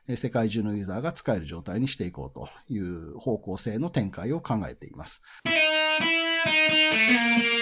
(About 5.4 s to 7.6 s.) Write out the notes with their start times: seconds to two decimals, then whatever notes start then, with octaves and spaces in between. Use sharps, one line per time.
5.46 E4
5.55 D#4
6.01 E4
6.46 D#4
6.69 D#4
6.92 A3
7.08 B3
7.15 A#3
7.37 A#3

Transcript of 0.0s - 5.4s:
世界中のユーザーが使える状態にしていこうという方向性の展開を考えています。